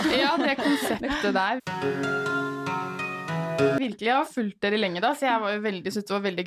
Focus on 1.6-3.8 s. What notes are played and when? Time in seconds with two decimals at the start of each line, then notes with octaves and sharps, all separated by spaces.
1.67 F#3
1.82 C#3
2.03 F5
2.26 F4
2.66 F#3
2.99 D#5
3.28 E3
3.58 C#3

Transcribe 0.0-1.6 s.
Ja, det konseptet der.